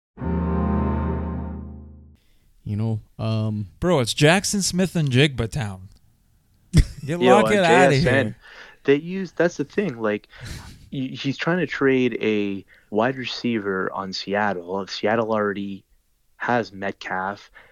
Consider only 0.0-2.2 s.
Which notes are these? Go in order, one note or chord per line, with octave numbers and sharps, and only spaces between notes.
D#2 C3 F3 G#3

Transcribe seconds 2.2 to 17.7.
You know, um, Bro, it's Jaxon Smith-Njigba Town. Get Yo, lock and it out of here. They use that's the thing. Like y- he's trying to trade a wide receiver on Seattle. Seattle already has Metcalf,